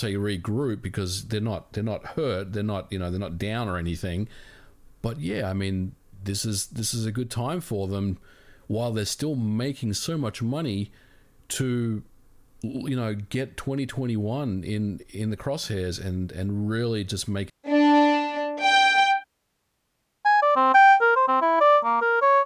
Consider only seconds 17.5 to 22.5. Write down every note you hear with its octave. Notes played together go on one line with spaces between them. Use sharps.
D4
G5
G#5
D5
C4
G5
A#4
C5
C4
E4
D5
A#3
A#4
C#5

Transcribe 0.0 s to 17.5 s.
to say regroup because they're not they're not hurt they're not you know they're not down or anything. But yeah I mean this is this is a good time for them while they're still making so much money to you know get 2021 in in the crosshairs and and really just make